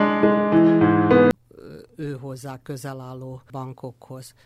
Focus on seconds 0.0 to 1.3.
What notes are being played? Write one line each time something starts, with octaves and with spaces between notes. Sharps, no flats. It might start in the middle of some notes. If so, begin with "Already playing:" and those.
Already playing: G#3 D4
G#3
E3
G#2
B3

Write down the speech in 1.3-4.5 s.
ő hozzá közel álló bankokhoz.